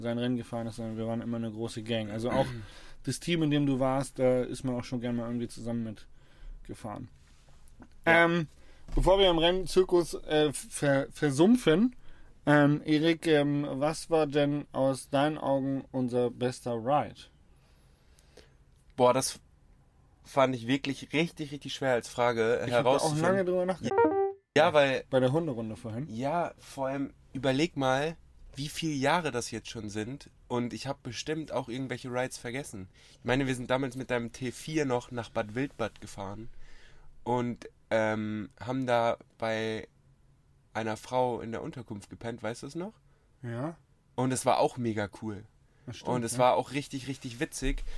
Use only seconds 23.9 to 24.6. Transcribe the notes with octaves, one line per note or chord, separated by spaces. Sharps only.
G4
A#4
D#4
G4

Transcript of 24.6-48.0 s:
Ja, weil Bei der Hunderunde vorhin. Ja, vor allem überleg mal, wie viele Jahre das jetzt schon sind. Und ich habe bestimmt auch irgendwelche Rides vergessen. Ich meine, wir sind damals mit deinem T4 noch nach Bad Wildbad gefahren und ähm, haben da bei einer Frau in der Unterkunft gepennt, weißt du es noch? Ja, Und es war auch mega cool. stimmt. Und es ja. war auch richtig, richtig witzig.